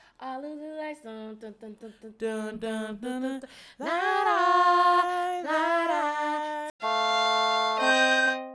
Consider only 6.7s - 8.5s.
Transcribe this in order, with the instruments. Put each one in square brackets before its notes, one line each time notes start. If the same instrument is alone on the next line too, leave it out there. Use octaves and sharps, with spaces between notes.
[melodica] A3 [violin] F5
[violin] C4 D#5 [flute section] G6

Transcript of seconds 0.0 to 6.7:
All of the lights, dun dun dun dun dun Dun, dun, dun, dun. Light up, light up.